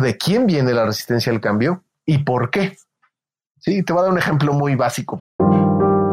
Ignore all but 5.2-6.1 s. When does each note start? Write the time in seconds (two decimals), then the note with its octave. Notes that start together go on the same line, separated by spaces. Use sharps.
5.39 G2 D#3 F3 G3 F4
5.80 G3 G4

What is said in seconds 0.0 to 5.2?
de quién viene la resistencia al cambio y por qué. Sí, te voy a dar un ejemplo muy básico,